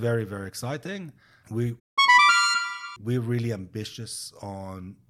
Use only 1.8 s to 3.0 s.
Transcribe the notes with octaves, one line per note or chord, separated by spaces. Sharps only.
C#6
B5
D6
F6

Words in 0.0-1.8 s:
very, very exciting. We